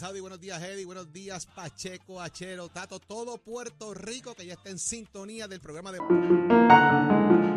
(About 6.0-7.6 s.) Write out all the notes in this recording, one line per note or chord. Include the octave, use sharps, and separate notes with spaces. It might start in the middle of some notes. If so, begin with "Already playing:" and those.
Already playing: B5
F3
F3
A#3
D3 F#5 A#5
D3
G#3
F3